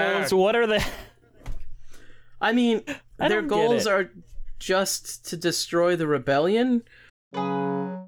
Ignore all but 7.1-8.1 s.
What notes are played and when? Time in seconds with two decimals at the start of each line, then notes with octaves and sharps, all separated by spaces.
7.34 C#3 F#3 G#4 B4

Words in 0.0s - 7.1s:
bad. What are the I mean, I their goals are just to destroy the rebellion.